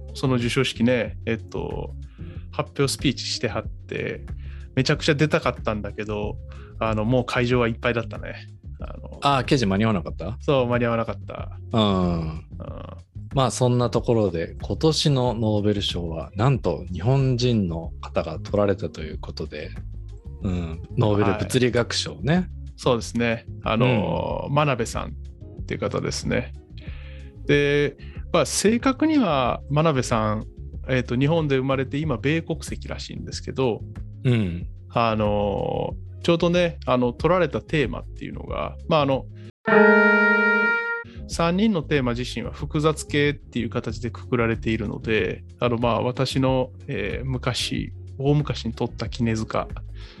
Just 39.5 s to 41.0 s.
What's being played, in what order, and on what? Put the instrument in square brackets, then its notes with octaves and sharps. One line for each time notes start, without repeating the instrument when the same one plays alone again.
[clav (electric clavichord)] G#3 A3 [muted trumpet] A#4